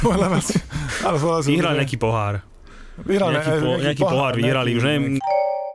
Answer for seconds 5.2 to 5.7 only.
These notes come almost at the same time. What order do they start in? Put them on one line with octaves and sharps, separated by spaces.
G5 A#5 D5 C#5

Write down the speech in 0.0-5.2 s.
Podľa nás- áno, podľa nás- Vyhral nejaký pohár. Vyhral Nejaký, po, nejaký pohár vyhrali, už neviem,